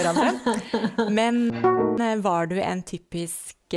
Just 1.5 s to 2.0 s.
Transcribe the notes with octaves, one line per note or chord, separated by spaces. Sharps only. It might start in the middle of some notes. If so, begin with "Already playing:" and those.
Already playing: A#2
F#4
A3 D#4 A#4